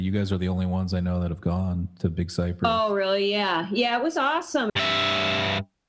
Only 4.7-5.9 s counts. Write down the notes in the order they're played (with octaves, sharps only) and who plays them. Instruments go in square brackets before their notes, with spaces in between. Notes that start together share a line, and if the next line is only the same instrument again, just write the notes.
[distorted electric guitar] G2 E5